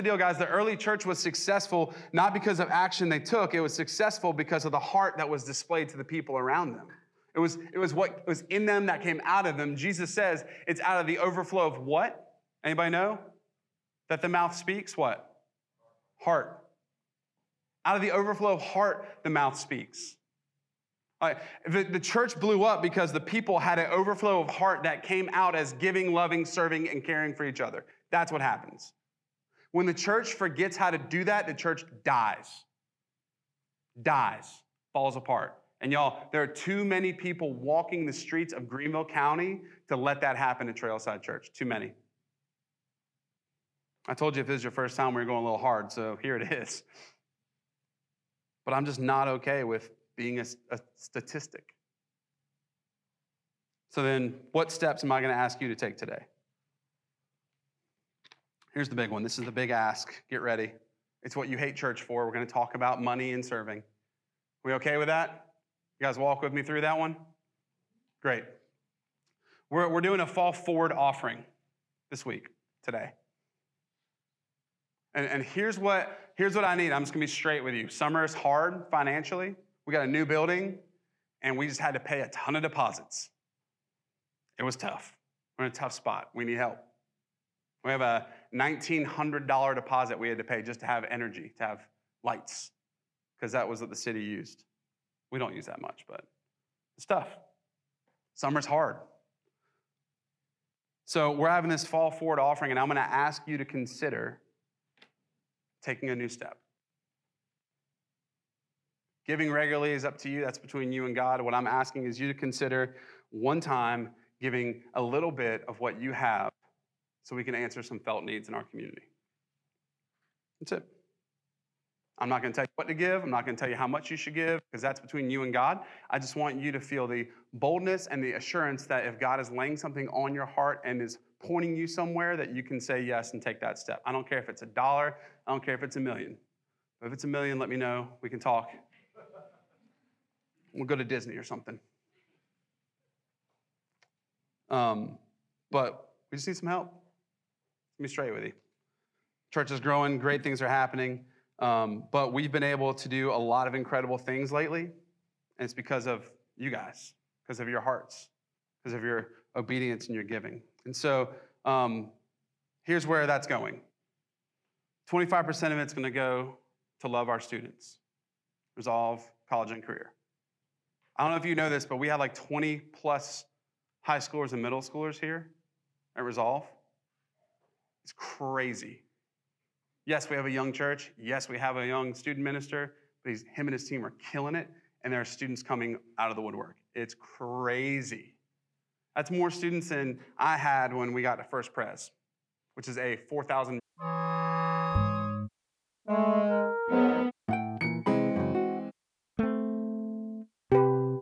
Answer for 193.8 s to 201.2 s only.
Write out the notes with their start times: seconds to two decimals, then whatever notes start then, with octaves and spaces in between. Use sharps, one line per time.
194.00 E3 C#5 C6 D#6
194.95 G#2
196.08 G#3 A3
196.48 A#4
196.91 G#2 F#3 B3
197.49 A2 F#5 G5
197.81 A#2 E3 C#7
198.06 C3 E3 G#3 C4 G#4 B5
198.36 F#2 C#3
198.55 F#4
199.39 A3 C4
200.72 C3 G4 B4